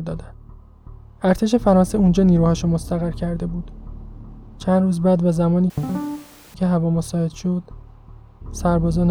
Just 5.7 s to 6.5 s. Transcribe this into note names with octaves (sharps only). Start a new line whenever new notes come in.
D3
C4
F#3
D4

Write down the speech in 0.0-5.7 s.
دادن. ارتش فرانسه اونجا نیروهاش رو مستقر کرده بود. چند روز بعد و زمانی